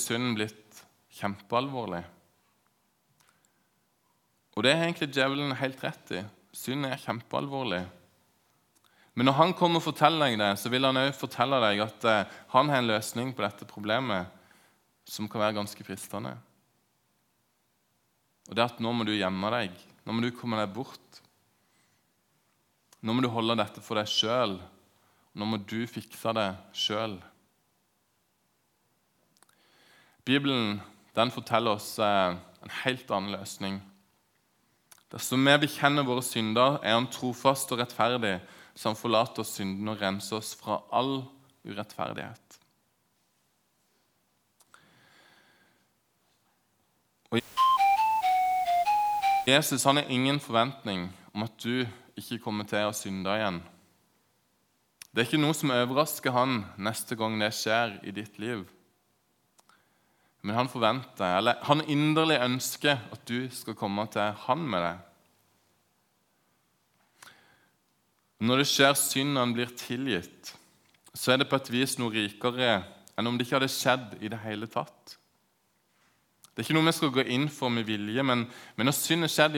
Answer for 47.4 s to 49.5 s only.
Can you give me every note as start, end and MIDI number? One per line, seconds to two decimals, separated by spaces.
47.57 47.76 84
47.78 47.95 79
47.97 48.20 81
48.22 48.64 78
48.66 48.82 77
48.86 49.22 80
49.22 49.38 79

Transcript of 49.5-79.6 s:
Jesus han har ingen forventning om at du ikke kommer til å synde igjen. Det er ikke noe som overrasker han neste gang det skjer i ditt liv. Men han forventer, eller han inderlig ønsker at du skal komme til han med det. Når det skjer synd han blir tilgitt, så er det på et vis noe rikere enn om det ikke hadde skjedd i det hele tatt. Det er ikke noe vi skal gå inn for med vilje, men, men når synd er skjedd